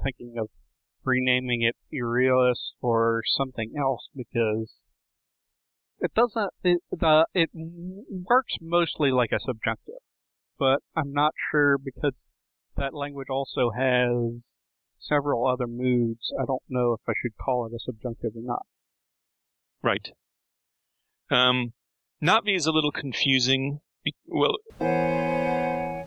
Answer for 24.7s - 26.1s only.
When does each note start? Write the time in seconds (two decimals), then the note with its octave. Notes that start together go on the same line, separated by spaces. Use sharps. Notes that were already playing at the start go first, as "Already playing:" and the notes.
24.81 E3 B3 A#4 C5 C#5 F#5 G#5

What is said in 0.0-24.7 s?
thinking of renaming it Irrealis or something else because it doesn't, it, the, it works mostly like a subjunctive, but I'm not sure because that language also has several other moods. I don't know if I should call it a subjunctive or not. Right. Um, Na'vi is a little confusing. Well,